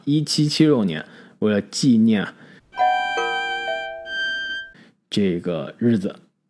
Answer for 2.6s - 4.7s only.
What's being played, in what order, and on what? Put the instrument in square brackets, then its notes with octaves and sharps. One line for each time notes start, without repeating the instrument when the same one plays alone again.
[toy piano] D#5 F#5 B5 [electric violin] G5
[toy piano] F4 A#4 D6
E5
[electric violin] G6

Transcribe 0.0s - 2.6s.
一七七六年，为了纪念